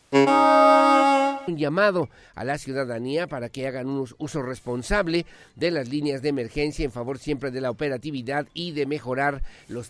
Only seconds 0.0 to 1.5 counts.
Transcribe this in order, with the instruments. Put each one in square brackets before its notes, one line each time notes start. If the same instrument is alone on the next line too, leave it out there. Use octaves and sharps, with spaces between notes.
[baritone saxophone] C#3
[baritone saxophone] C#4 [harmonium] D#4